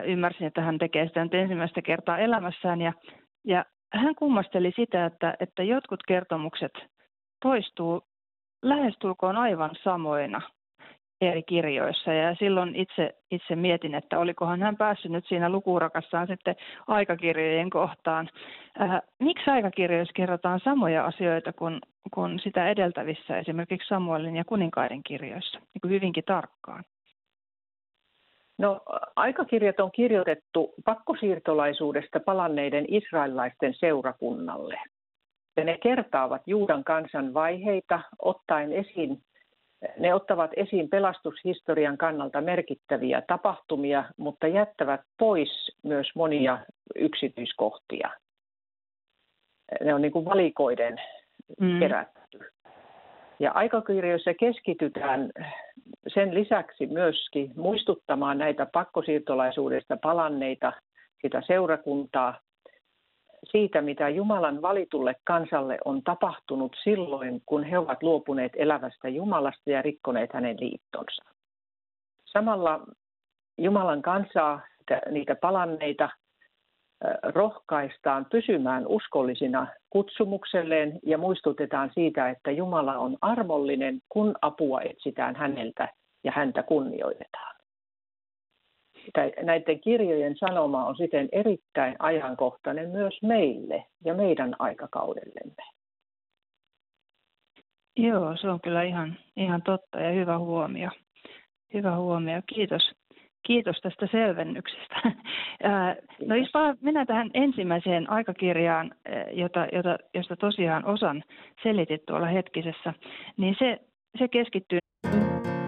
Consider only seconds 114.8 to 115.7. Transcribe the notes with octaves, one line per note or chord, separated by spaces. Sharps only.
F2 C#3 F3 A#3
G#3
A#3
C#3 F3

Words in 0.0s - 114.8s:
ymmärsin, että hän tekee sitä nyt ensimmäistä kertaa elämässään ja, ja hän kummasteli sitä, että, että jotkut kertomukset toistuu lähestulkoon aivan samoina eri kirjoissa. Ja silloin itse, itse mietin, että olikohan hän päässyt nyt siinä lukurakassaan sitten aikakirjojen kohtaan. Äh, miksi aikakirjoissa kerrotaan samoja asioita kuin, kuin sitä edeltävissä, esimerkiksi Samuelin ja kuninkaiden kirjoissa, niin kuin hyvinkin tarkkaan? No, aikakirjat on kirjoitettu pakkosiirtolaisuudesta palanneiden israelilaisten seurakunnalle. Ja ne kertaavat Juudan kansan vaiheita, ottaen esiin ne ottavat esiin pelastushistorian kannalta merkittäviä tapahtumia, mutta jättävät pois myös monia yksityiskohtia. Ne on niin kuin valikoiden mm. kerätty. Ja aikakirjoissa keskitytään sen lisäksi myöskin muistuttamaan näitä pakkosiirtolaisuudesta palanneita, sitä seurakuntaa, siitä, mitä Jumalan valitulle kansalle on tapahtunut silloin, kun he ovat luopuneet elävästä Jumalasta ja rikkoneet hänen liittonsa. Samalla Jumalan kansaa, niitä palanneita, rohkaistaan pysymään uskollisina kutsumukselleen ja muistutetaan siitä, että Jumala on armollinen, kun apua etsitään häneltä ja häntä kunnioitetaan näiden kirjojen sanoma on siten erittäin ajankohtainen myös meille ja meidän aikakaudellemme. Joo, se on kyllä ihan, ihan totta ja hyvä huomio. Hyvä huomio. Kiitos. Kiitos tästä selvennyksestä. No jos mennään tähän ensimmäiseen aikakirjaan, jota, jota, josta tosiaan osan selitit tuolla hetkisessä, niin se, se keskittyy,